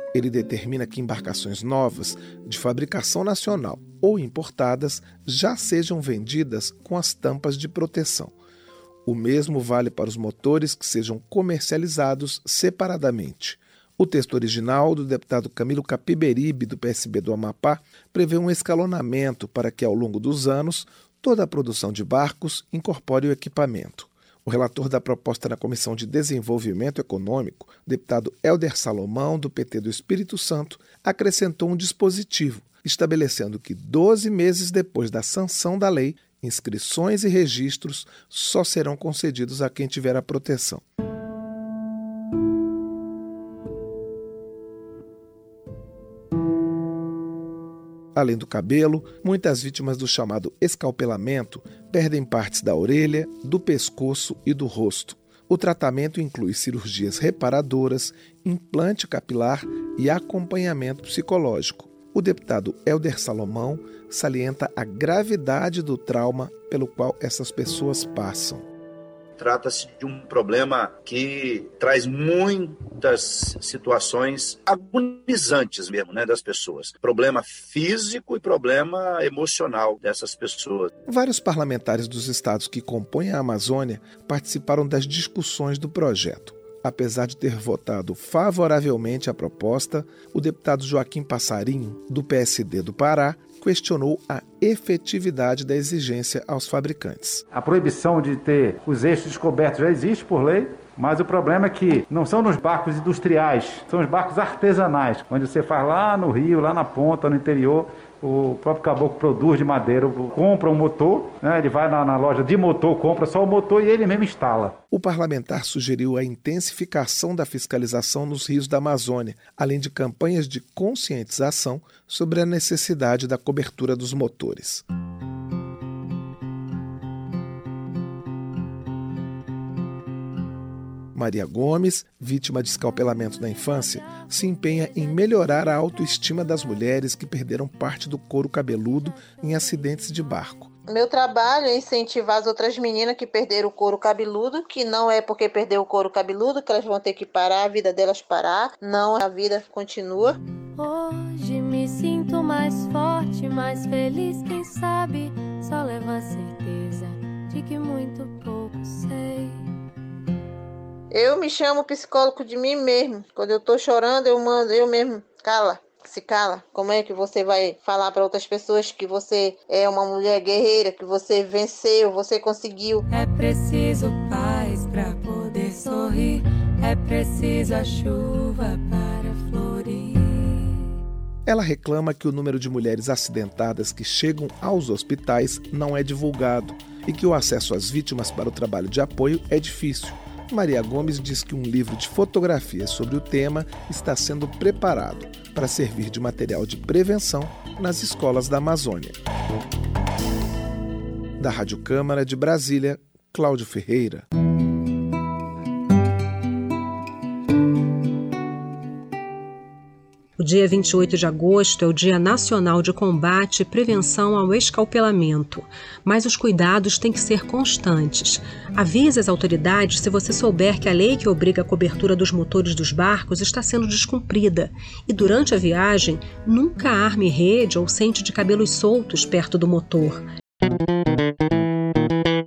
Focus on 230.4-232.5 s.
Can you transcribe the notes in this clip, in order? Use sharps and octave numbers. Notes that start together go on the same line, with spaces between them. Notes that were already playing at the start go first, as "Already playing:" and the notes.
B2 F#3
F3
E3
F3
B2 D#3
D3
D#3
A2 E3
A#2 D#3
E3
E3